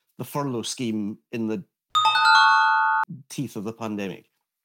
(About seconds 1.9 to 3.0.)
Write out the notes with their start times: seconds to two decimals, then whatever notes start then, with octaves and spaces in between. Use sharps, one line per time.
1.95 D#6
2.05 A5
2.15 F#6
2.25 F6
2.35 C#6